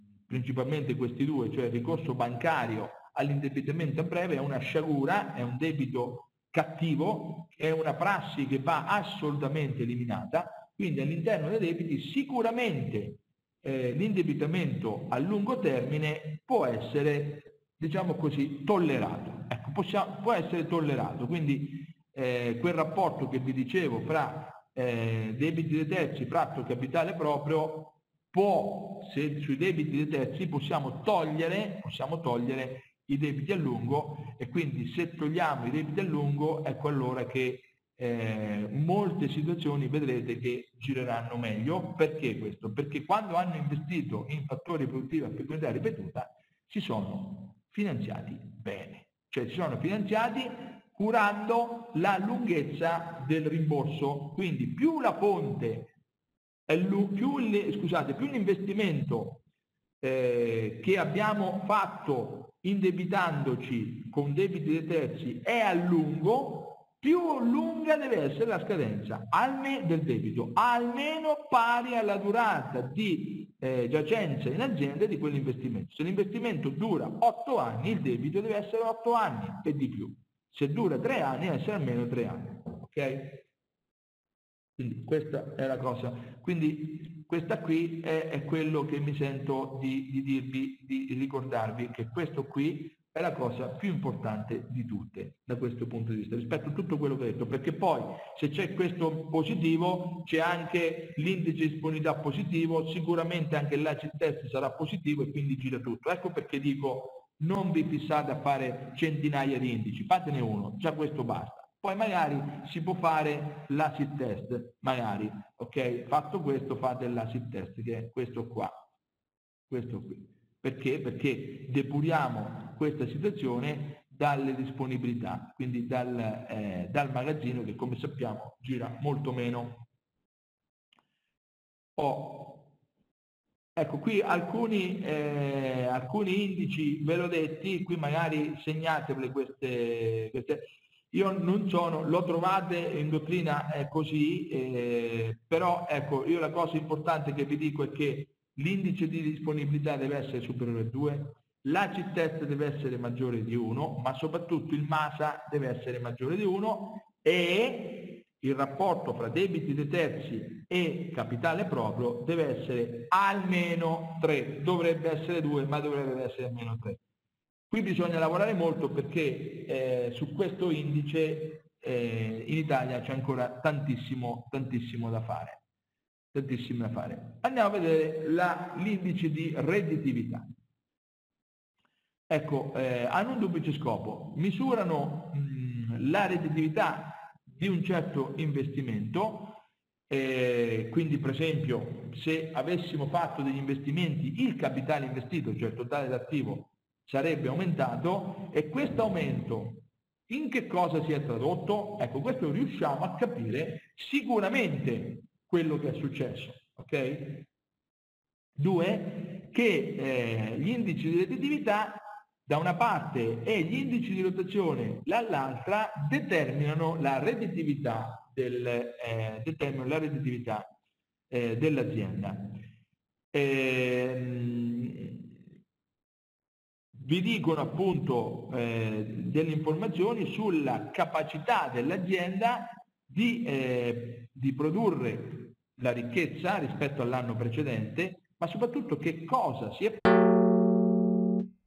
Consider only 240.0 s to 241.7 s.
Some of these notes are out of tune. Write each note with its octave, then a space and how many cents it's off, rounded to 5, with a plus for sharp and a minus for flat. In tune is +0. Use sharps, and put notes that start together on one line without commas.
F#3 +0 A3 +35 G4 +25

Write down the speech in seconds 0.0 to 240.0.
principalmente questi due, cioè il ricorso bancario all'indebitamento a breve è una sciagura, è un debito cattivo, è una prassi che va assolutamente eliminata quindi all'interno dei debiti sicuramente eh, l'indebitamento a lungo termine può essere, diciamo così, tollerato. Ecco, possiamo, può essere tollerato. Quindi eh, quel rapporto che vi dicevo fra eh, debiti dei terzi, fratto capitale proprio, può, se sui debiti dei terzi possiamo togliere, possiamo togliere i debiti a lungo e quindi se togliamo i debiti a lungo ecco allora che eh, molte situazioni vedrete che gireranno meglio. Perché questo? Perché quando hanno investito in fattori produttivi a frequenza ripetuta si sono finanziati bene, cioè si sono finanziati curando la lunghezza del rimborso. Quindi più la fonte, più, scusate, più l'investimento eh, che abbiamo fatto indebitandoci con debiti dei terzi è a lungo, più lunga deve essere la scadenza del debito, almeno pari alla durata di eh, giacenza in azienda di quell'investimento. Se l'investimento dura 8 anni, il debito deve essere 8 anni e di più. Se dura 3 anni, deve essere almeno 3 anni. Ok? Quindi questa è la cosa. Quindi questa qui è, è quello che mi sento di, di dirvi, di ricordarvi che questo qui è la cosa più importante di tutte da questo punto di vista, rispetto a tutto quello che ho detto, perché poi se c'è questo positivo c'è anche l'indice di disponibilità positivo, sicuramente anche l'acid test sarà positivo e quindi gira tutto. Ecco perché dico non vi fissate a fare centinaia di indici, fatene uno, già questo basta. Poi magari si può fare l'acid test, magari, ok? Fatto questo fate l'acid test, che è questo qua, questo qui. Perché? Perché depuriamo questa situazione dalle disponibilità, quindi dal, eh, dal magazzino che come sappiamo gira molto meno. Oh, ecco qui alcuni, eh, alcuni indici ve l'ho detti, qui magari segnatevele queste, queste io non sono, lo trovate in dottrina è così, eh, però ecco, io la cosa importante che vi dico è che l'indice di disponibilità deve essere superiore a 2, l'acid test deve essere maggiore di 1, ma soprattutto il MASA deve essere maggiore di 1 e il rapporto fra debiti dei terzi e capitale proprio deve essere almeno 3, dovrebbe essere 2, ma dovrebbe essere almeno 3. Qui bisogna lavorare molto perché eh, su questo indice eh, in Italia c'è ancora tantissimo, tantissimo da fare. Tantissimo da fare. Andiamo a vedere l'indice di redditività. Ecco, eh, hanno un duplice scopo. Misurano mh, la redditività di un certo investimento, eh, quindi per esempio se avessimo fatto degli investimenti, il capitale investito, cioè il totale d'attivo, sarebbe aumentato e questo aumento in che cosa si è tradotto? Ecco, questo riusciamo a capire sicuramente quello che è successo. Ok? Due, che eh, gli indici di redditività da una parte e gli indici di rotazione dall'altra determinano la redditività, del, eh, determinano la redditività eh, dell'azienda. Ehm, vi dicono appunto eh, delle informazioni sulla capacità dell'azienda di, eh, di produrre la ricchezza rispetto all'anno precedente, ma soprattutto che cosa si è